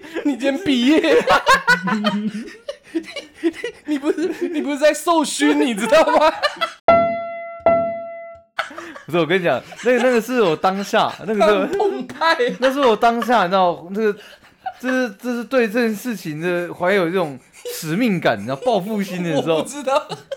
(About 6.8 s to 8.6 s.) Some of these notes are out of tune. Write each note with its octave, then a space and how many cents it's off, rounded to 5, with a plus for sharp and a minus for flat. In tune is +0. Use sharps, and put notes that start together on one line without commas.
E5 +45
E5 +35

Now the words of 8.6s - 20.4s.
不是，我跟你讲，那个那个是我当下，那个是澎湃。那是我当下，你知道，那个这是这是对这件事情的怀有这种使命感，你知道，报复心的时候我，知道，